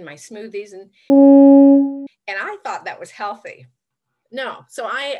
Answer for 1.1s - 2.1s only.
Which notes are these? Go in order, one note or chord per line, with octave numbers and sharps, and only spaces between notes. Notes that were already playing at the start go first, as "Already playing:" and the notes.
Already playing: C#4